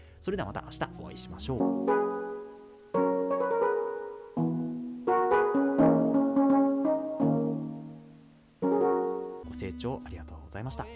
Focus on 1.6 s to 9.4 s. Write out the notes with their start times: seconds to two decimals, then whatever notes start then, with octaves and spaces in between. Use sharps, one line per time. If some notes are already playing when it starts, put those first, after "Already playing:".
Already playing: F#3 A#3 C#4
1.88 G#4 B4
2.94 F#3 C#4 A#4 C#5
3.31 C#5
3.40 B4
3.51 A#4
3.61 G#4 B4
4.37 E3 B3
5.07 F#4 A#4
5.31 G#4 B4
5.55 C#4
5.78 E3 A#3 C#4 D#4
6.14 C#4
6.36 C#4
6.50 C#4
6.85 D#4
7.20 D#3 A#3 C#4
8.62 F#3 C#4 A#4
8.72 G#4
8.80 F#4 A#4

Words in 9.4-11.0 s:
ご清聴ありがとうございました。